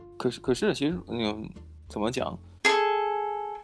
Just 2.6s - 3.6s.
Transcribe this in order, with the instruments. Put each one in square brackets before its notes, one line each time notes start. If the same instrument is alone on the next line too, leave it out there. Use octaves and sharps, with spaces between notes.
[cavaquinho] G#4 A4